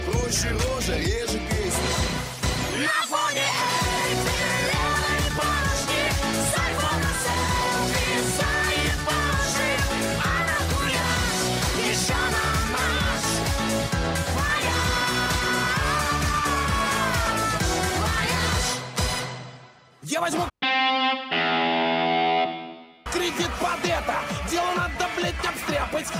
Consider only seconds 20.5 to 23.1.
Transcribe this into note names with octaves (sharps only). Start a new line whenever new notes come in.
C4
E2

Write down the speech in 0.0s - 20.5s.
Проще рожа, реже песни На фоне возьму